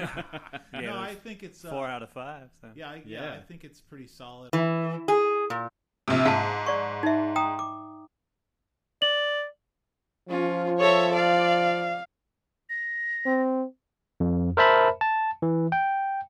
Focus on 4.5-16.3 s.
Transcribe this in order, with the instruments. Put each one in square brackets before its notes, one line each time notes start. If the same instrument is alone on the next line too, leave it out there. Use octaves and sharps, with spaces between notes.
[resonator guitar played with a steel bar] E3
G#4
A#2
[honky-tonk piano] A#1 C3
[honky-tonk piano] G#2 [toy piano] F5 A5
[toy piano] D5 C#6
D#4 E5
G5 A#5 D#6
D6
[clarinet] D5 [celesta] F#7
[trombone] F3 [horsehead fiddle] C#4 F4
[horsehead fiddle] A4 E5 [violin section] C#5
[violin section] D5 [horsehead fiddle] F5
[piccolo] A#6
[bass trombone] C4
[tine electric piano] F2
A#4 C5 E5 A5 B5
A5
E3
G5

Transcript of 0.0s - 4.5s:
Yeah, no, I think it's uh, Four out of five. So. yeah, I, yeah, Yeah. I think it's pretty solid.